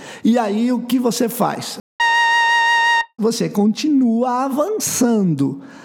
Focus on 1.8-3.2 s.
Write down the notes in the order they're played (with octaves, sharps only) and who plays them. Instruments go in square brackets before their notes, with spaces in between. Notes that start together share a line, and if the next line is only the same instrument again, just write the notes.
[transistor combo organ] A#5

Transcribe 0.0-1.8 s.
e aí o que você faz?